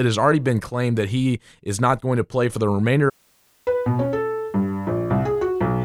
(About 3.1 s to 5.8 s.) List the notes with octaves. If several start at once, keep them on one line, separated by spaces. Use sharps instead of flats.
B4
B2
C#4
A4
G2
A#1
C2
G#4
F#4
B1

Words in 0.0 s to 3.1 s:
It has already been claimed that he is not going to play for the remainder